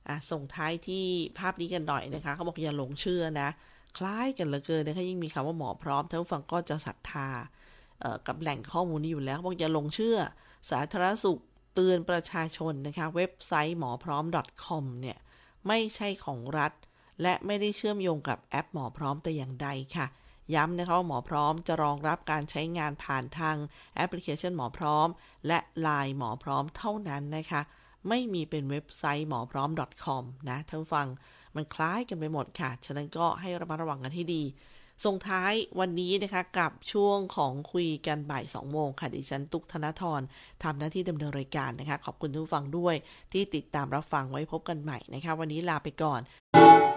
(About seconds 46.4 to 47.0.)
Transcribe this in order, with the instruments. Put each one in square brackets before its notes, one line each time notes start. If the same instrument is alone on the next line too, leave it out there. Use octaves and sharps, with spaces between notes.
[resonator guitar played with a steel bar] E3 D4 F#4 A4